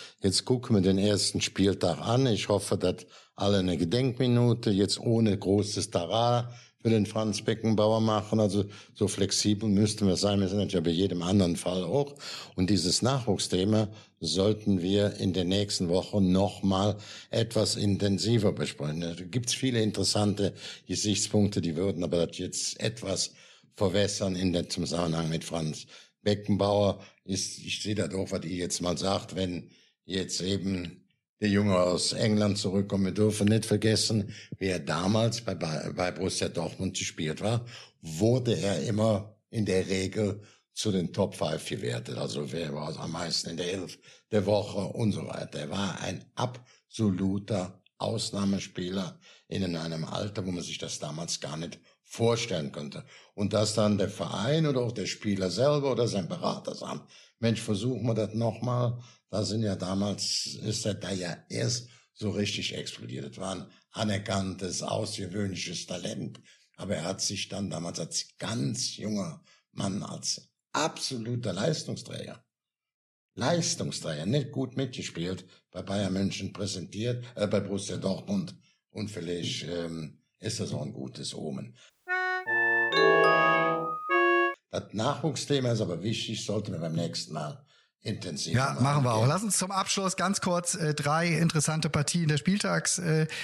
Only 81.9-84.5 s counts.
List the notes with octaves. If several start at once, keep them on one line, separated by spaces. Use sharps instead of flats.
F#4
A#2 A5
D#2 E3 G4 A4 C#5
D#6
F4 C#5